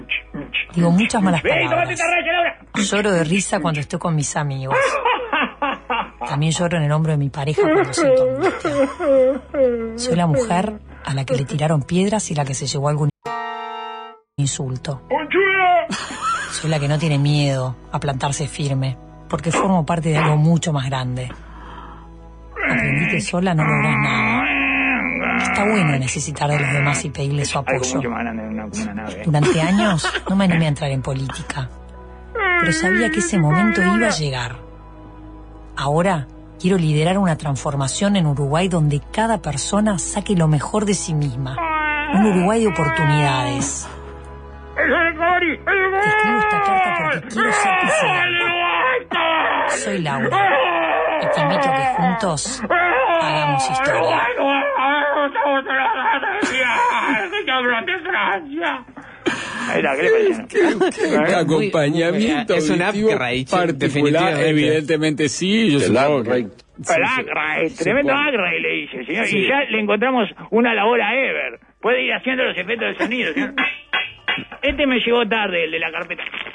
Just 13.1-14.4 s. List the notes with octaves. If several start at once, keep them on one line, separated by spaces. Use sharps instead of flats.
A#3 A4 G5 A5 A#5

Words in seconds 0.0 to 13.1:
Digo muchas malas palabras. Lloro de risa cuando estoy con mis amigos. También lloro en el hombro de mi pareja cuando siento angustia. Soy la mujer a la que le tiraron piedras y la que se llevó algún